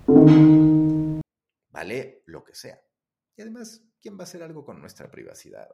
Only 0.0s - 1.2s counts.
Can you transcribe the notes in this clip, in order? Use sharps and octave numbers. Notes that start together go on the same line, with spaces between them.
D3
D#3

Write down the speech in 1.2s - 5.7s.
vale lo que sea. Y además, ¿quién va a hacer algo con nuestra privacidad?